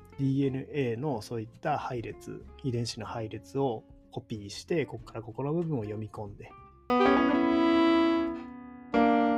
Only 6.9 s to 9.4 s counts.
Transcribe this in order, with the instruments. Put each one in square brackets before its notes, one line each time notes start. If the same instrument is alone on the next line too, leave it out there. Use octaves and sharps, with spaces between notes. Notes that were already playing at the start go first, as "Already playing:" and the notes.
Already playing: [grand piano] B3
[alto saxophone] G4
[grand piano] C#4
[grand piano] C#4 [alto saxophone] E4
[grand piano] B3 [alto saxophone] D4
[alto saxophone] E4
[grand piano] A#3 [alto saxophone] D4